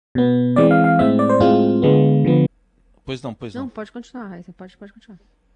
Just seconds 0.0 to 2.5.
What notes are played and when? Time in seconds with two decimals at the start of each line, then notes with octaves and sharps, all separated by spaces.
0.15 B2 B3
0.56 E3 G#3 C4 D5
0.71 F5
0.84 F5
0.99 A2 G#3 C4 E5
1.19 D5
1.29 C5
1.40 A2 G#3 C4 F4
1.82 D3 G#3 B3
2.25 D3 F3 B3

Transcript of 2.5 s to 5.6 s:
Pois não, pois não. Não, pode continuar, Raíssa, pode, pode continuar.